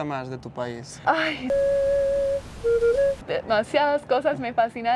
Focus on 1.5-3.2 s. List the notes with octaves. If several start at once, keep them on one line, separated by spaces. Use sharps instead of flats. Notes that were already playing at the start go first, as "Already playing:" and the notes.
Already playing: C#5
A#4
A#4
B4
C#5